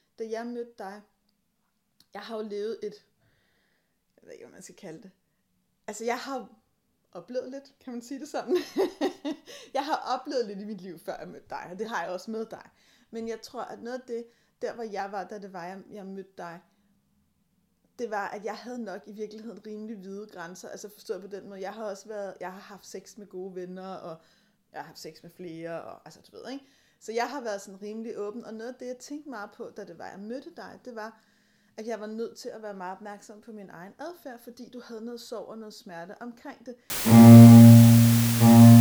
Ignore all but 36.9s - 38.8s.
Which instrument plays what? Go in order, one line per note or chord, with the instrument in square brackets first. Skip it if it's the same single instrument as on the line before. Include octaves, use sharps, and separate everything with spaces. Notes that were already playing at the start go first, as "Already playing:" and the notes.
[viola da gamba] A#2
A#2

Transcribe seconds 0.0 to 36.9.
da jeg mødte dig, jeg har jo levet et, jeg ved ikke, hvad man skal kalde det. Altså, jeg har oplevet lidt, kan man sige det sådan. jeg har oplevet lidt i mit liv, før jeg mødte dig, og det har jeg også med dig. Men jeg tror, at noget af det, der hvor jeg var, da det var, jeg, jeg mødte dig, det var, at jeg havde nok i virkeligheden rimelig hvide grænser. Altså forstået på den måde. Jeg har også været, jeg har haft sex med gode venner, og jeg har haft sex med flere, og altså du ved, ikke? Så jeg har været sådan rimelig åben, og noget af det, jeg tænkte meget på, da det var, jeg mødte dig, det var, at jeg var nødt til at være meget opmærksom på min egen adfærd, fordi du havde noget sorg og noget smerte omkring det.